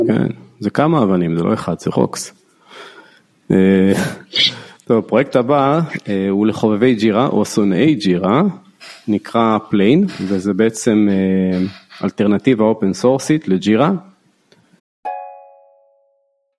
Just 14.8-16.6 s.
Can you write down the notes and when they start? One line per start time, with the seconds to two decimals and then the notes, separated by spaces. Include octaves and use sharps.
15.05 C#5 E5 F#5 G#5